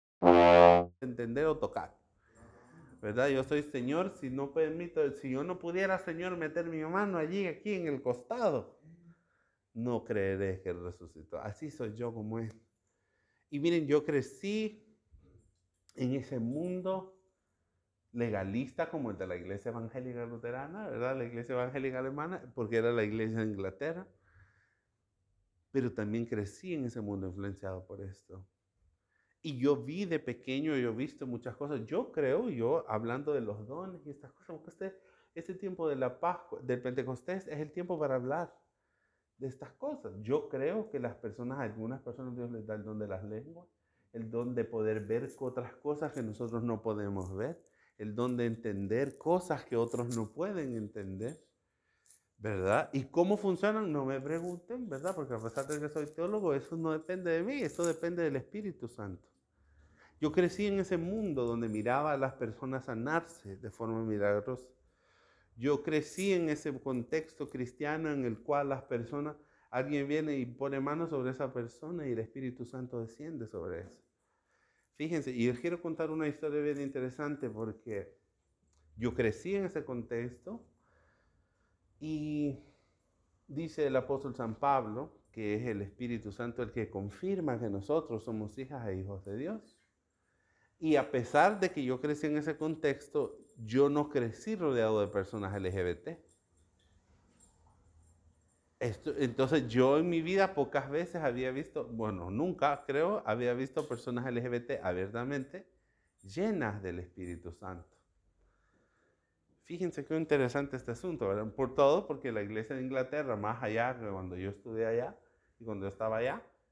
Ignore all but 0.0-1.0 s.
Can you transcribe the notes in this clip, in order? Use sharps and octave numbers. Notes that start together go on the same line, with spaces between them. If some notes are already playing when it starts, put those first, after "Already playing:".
F2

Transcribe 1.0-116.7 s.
entender o tocar. ¿Verdad? Yo soy Señor, si no permito, si yo no pudiera, Señor, meter mi mano allí, aquí en el costado, no creeré que Él resucitó. Así soy yo como Él. Y miren, yo crecí en ese mundo legalista como el de la iglesia evangélica luterana, ¿verdad? La iglesia evangélica alemana, porque era la iglesia de Inglaterra. Pero también crecí en ese mundo influenciado por esto. Y yo vi de pequeño, yo he visto muchas cosas. Yo creo, yo hablando de los dones y estas cosas, porque este, este tiempo de la Pascua, del Pentecostés, es el tiempo para hablar de estas cosas. Yo creo que las personas, algunas personas Dios les da el don de las lenguas, el don de poder ver otras cosas que nosotros no podemos ver, el don de entender cosas que otros no pueden entender. ¿Verdad? ¿Y cómo funcionan? No me pregunten, ¿verdad? Porque a pesar de que soy teólogo, eso no depende de mí, eso depende del Espíritu Santo. Yo crecí en ese mundo donde miraba a las personas sanarse de forma milagrosa. Yo crecí en ese contexto cristiano en el cual las personas, alguien viene y pone mano sobre esa persona y el Espíritu Santo desciende sobre eso. Fíjense, y les quiero contar una historia bien interesante porque yo crecí en ese contexto y dice el apóstol San Pablo, que es el Espíritu Santo el que confirma que nosotros somos hijas e hijos de Dios. Y a pesar de que yo crecí en ese contexto, yo no crecí rodeado de personas LGBT. Entonces yo en mi vida pocas veces había visto, bueno, nunca creo, había visto personas LGBT abiertamente llenas del Espíritu Santo. Fíjense qué interesante este asunto, ¿verdad? Por todo, porque la iglesia de Inglaterra, más allá, cuando yo estudié allá y cuando yo estaba allá,